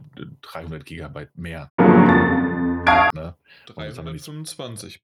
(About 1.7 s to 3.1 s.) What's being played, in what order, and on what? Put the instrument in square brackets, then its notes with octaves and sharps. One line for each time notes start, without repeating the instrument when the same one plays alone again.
[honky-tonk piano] G2 A#2 C#3 F3 F#3 A#3
F2 A6
F5 A5 C#6 D#6 G#6 D7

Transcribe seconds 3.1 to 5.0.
Ne? 325.